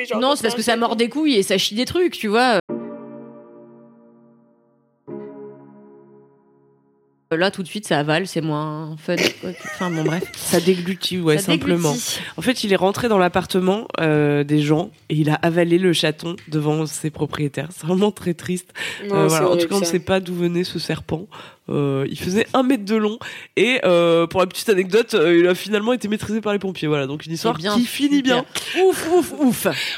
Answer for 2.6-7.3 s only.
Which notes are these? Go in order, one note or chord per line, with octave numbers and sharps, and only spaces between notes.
C#3 F3 A#3 D4
C#3 F3 G#3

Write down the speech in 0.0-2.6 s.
genre. Non, c'est parce que ça mord des couilles et ça chie des trucs, tu vois.